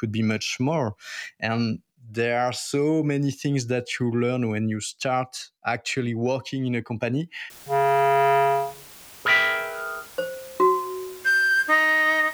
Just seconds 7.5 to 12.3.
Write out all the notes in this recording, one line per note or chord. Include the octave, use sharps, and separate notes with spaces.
C#3
G#4 A#4 B4 D5 E5 G5
C5
F#4
G6
D#4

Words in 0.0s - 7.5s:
would be much more. And there are so many things that you learn when you start actually working in a company